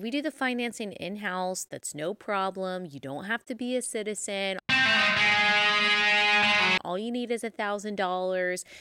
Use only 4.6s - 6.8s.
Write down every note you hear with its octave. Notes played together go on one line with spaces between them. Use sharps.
C4
A3
G#3
G#3
G#3
F#3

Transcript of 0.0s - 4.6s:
We do the financing in house. That's no problem. You don't have to be a citizen.